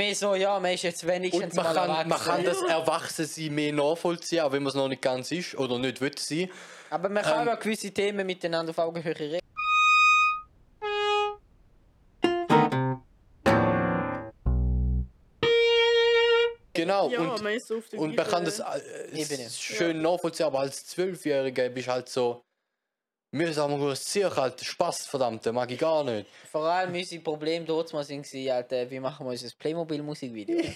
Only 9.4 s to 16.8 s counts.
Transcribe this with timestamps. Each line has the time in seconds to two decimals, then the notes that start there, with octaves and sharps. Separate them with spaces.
9.57 D#6
10.82 G#4
12.24 F4
12.50 D3 D#3 A3 B3 D#4 A#4
12.72 C3
13.46 D#2 A2 F3 B3 C4 D4 F#4
14.46 B1
15.43 A#4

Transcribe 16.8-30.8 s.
Genau, Ja, und, man ist so auf der und man kann das äh, schön nachvollziehen, aber als Zwölfjähriger bist du halt so mühsam sehr halt Spaß, verdammt, mag ich gar nicht. Vor allem unser Problem dort mal sind halt, äh, wie machen wir unser Playmobil-Musikvideo?